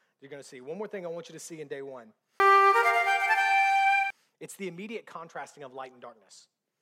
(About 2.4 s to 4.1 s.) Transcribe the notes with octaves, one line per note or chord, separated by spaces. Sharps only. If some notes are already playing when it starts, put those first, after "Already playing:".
Already playing: G4
A#4
F5
F5
G5
G5
A5
G5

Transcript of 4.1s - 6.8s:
it's the immediate contrasting of light and darkness.